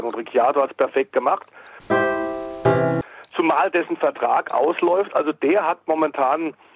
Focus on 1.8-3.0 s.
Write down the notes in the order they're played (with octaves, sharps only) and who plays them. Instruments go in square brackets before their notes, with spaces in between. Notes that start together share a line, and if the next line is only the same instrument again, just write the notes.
[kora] E4 G4 C5
C3 E3 C#4